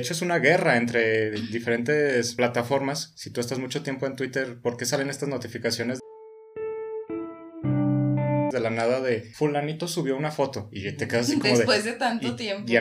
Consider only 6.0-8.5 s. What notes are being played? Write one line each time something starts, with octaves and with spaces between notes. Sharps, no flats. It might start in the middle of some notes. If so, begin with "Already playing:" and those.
Already playing: A4
A4
E4
C3 G3 D4
D4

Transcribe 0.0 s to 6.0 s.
hecho es una guerra entre diferentes plataformas. Si tú estás mucho tiempo en Twitter, ¿por qué salen estas notificaciones